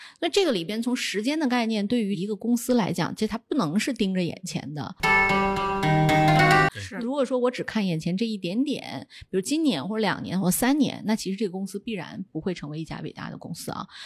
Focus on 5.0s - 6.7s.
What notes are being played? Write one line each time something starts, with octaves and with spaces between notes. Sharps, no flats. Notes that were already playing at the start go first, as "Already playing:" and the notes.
G3 A4
G3
G3
D#3
D#3
F4
C4 F#4
G4